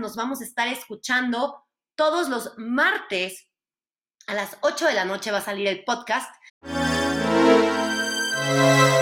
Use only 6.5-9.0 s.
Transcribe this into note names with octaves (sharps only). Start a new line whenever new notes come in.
E2 C#4 G6 A6
A3 C4 E4 A#4
G6
C#3 C5 E5 B6